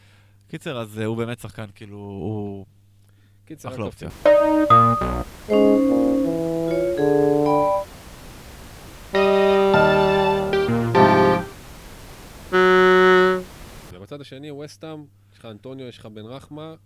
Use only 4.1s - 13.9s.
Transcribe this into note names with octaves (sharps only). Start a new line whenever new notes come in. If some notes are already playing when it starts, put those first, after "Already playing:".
D#4 D5
A#2 D#6
B1
G#3 C#4 D#4 C5
A#2
E3
F4 C#5
D3 G#4
D5 G5 B5
G3 D#5
D#2 D#5 A5 F6
G4
A#2
C2 G#2 F3 G4 A5
F#3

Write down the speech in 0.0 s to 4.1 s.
קיצר, אז אה, הוא באמת שחקן, כאילו, הוא... קיצר, אחלה אופציה.